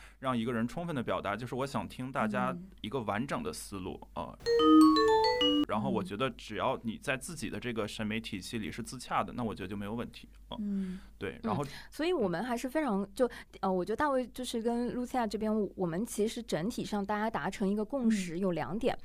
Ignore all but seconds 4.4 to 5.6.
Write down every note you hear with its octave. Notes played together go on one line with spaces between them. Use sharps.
A#4
D#4
C#6
A4
A5
B4
D4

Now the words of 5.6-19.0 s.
然后我觉得只要你在自己的这个审美体系里是自洽的，那我觉得就没有问题啊。嗯，对。然后，所以我们还是非常就呃，我觉得大卫就是跟露西亚这边，我们其实整体上大家达成一个共识有两点。